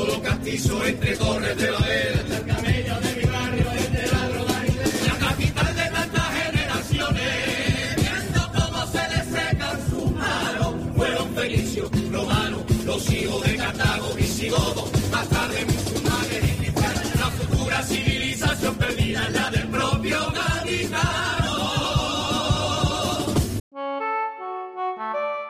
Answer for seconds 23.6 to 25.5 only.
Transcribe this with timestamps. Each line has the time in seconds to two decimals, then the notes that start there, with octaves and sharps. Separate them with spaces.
23.74 C#4
24.00 A4
24.39 F#4
24.76 F#4
24.98 A3
25.13 D5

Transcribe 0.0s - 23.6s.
lo castizo entre torres de Babel. El Más tarde musulmanes. La futura civilización perdida la del propio gaditano.